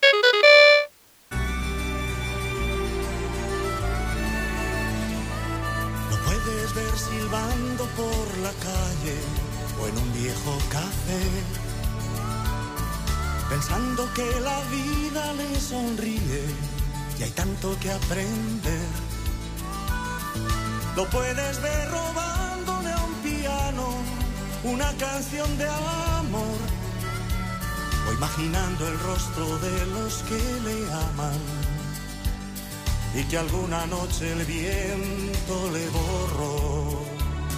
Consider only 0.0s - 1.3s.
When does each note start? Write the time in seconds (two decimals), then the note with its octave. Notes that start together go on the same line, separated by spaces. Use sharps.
0.03 C#5
0.13 G#4
0.23 B4
0.33 G#4
0.43 D5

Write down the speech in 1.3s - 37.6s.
Lo puedes ver silbando por la calle o en un viejo café pensando que la vida le sonríe y hay tanto que aprender. Lo puedes ver robándole a un piano una canción de amor o imaginando el rostro de los que le aman y que alguna noche el viento le borró.